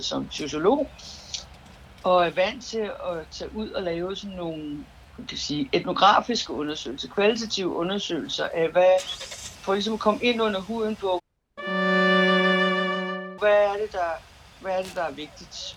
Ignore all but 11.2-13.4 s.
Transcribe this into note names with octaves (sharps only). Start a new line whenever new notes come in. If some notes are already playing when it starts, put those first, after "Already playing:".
F#3 D5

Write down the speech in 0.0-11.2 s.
som sociolog, og er vant til at tage ud og lave sådan nogle kan sige, etnografiske undersøgelser, kvalitative undersøgelser af, hvad, for ligesom at komme ind under huden på,